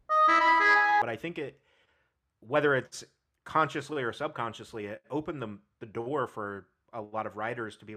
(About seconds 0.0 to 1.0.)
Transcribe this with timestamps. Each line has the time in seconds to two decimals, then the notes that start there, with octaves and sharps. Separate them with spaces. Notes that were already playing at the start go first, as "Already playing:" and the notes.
0.10 D#5
0.28 E4
0.41 B5
0.60 G#4
0.75 G#5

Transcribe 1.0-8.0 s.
But I think it, whether it's consciously or subconsciously, it opened the, the door for a lot of writers to be